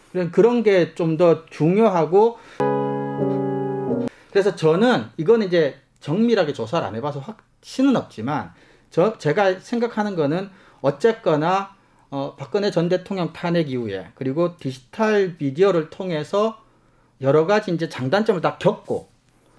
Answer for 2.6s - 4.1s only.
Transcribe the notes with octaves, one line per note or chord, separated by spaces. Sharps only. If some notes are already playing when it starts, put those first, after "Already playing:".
Already playing: C#3 G#3 C#4 G#4 B4
C#3 G3 C#4
B2 A#3 C#4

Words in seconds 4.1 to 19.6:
그래서 저는 이거는 이제 정밀하게 조사를 안 해봐서 확신은 없지만 저 제가 생각하는 거는 어쨌거나 어, 박근혜 전 대통령 탄핵 이후에 그리고 디지털 미디어를 통해서 여러 가지 이제 장단점을 다 겪고